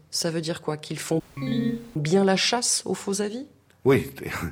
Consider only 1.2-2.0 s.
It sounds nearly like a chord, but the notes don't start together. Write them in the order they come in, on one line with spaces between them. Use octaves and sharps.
C#3 C4 A3 A#3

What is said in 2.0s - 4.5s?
bien la chasse aux faux avis? Oui,